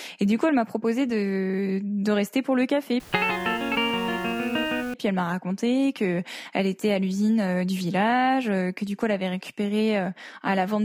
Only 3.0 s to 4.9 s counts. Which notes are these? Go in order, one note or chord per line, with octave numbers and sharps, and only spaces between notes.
F#3 G#4
A4
F4 G#4
A#3 A4
C#4
A4
A#3 A#4
F#3
F4
A#3
B3
D#4
B3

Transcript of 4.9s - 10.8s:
Puis elle m'a raconté que elle était à l'usine du village, que du coup, elle avait récupéré à la vente